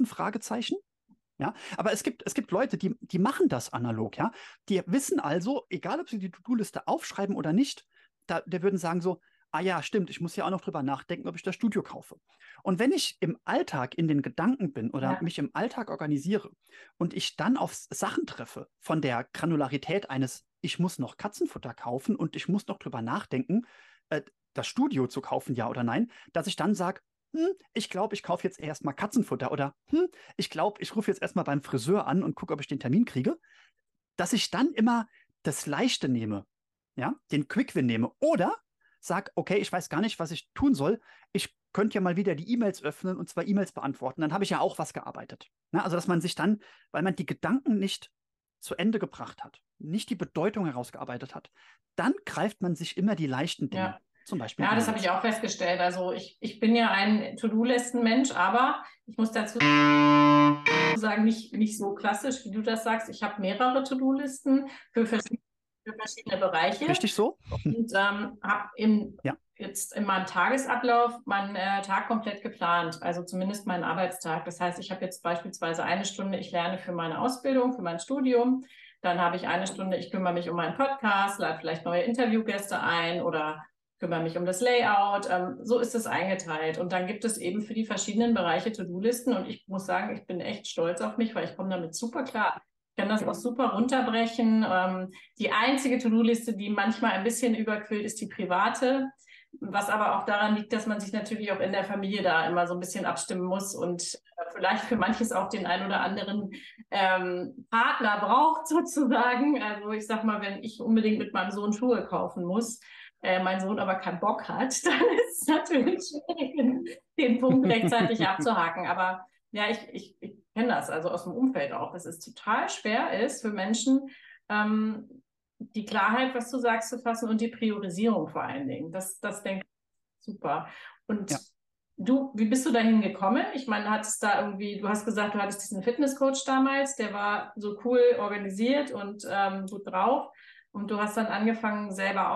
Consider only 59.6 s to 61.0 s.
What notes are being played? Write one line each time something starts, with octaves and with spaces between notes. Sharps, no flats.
D3
E3 A#4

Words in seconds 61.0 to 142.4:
sagen, nicht, nicht so klassisch, wie du das sagst. Ich habe mehrere To-Do-Listen für verschiedene, für verschiedene Bereiche. Richtig so? Und ähm, habe im ja jetzt in meinem Tagesablauf meinen äh, Tag komplett geplant, also zumindest meinen Arbeitstag. Das heißt, ich habe jetzt beispielsweise eine Stunde, ich lerne für meine Ausbildung, für mein Studium. Dann habe ich eine Stunde, ich kümmere mich um meinen Podcast, lade vielleicht neue Interviewgäste ein oder kümmere mich um das Layout. Ähm, so ist es eingeteilt. Und dann gibt es eben für die verschiedenen Bereiche To-Do-Listen. Und ich muss sagen, ich bin echt stolz auf mich, weil ich komme damit super klar. Ich kann das auch super runterbrechen. Ähm, die einzige To-Do-Liste, die manchmal ein bisschen überquillt, ist die private was aber auch daran liegt, dass man sich natürlich auch in der Familie da immer so ein bisschen abstimmen muss und äh, vielleicht für manches auch den ein oder anderen ähm, Partner braucht sozusagen. Also ich sag mal, wenn ich unbedingt mit meinem Sohn Schuhe kaufen muss, äh, mein Sohn aber keinen Bock hat, dann ist es natürlich schwierig, den Punkt rechtzeitig abzuhaken. Aber ja, ich, ich, ich kenne das also aus dem Umfeld auch, dass es total schwer ist für Menschen, ähm, die Klarheit, was du sagst, zu fassen und die Priorisierung vor allen Dingen. Das, das denke ich super. Und ja. du, wie bist du dahin gekommen? Ich meine, hattest da irgendwie, du hast gesagt, du hattest diesen Fitnesscoach damals, der war so cool organisiert und ähm, gut drauf. Und du hast dann angefangen, selber